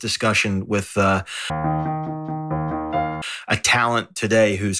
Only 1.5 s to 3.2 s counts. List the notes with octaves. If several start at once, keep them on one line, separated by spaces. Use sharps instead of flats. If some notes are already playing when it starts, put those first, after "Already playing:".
Already playing: D#2
D#3
D#3
D#3
D#3
D#2
D#3
D#2 F5